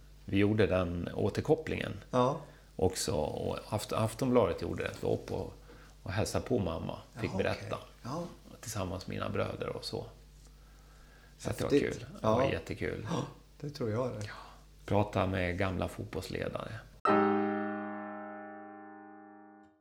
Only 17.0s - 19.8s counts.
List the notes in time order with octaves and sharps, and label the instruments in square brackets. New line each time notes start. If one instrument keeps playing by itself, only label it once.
[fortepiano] G#2 D#4 G4 D#5 E6